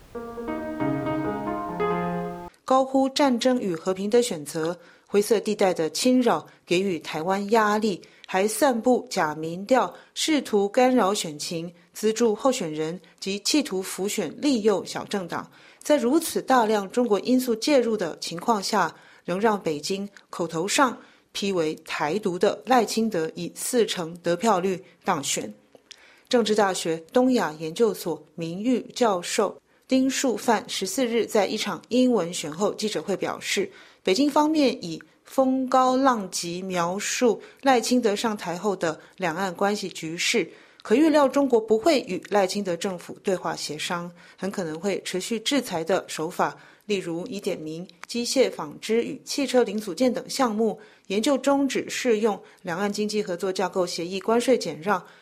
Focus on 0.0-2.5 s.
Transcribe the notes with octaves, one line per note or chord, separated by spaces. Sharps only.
A#3
A#3
D#4
D#4
C#3 D#4
C#3 D#4
G#3
D#4 F4
F3
G#4
F3